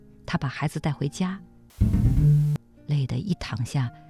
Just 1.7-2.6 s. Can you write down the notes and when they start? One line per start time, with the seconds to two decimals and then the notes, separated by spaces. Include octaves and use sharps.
1.81 A2
1.93 A#2
2.05 C3
2.17 D3